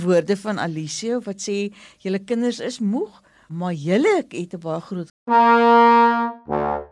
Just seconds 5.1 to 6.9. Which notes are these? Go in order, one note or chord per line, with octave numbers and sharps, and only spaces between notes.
A#3
D2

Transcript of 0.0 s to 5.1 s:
woorde van Alicia wat sê julle kinders is moeg maar julle het 'n baie groot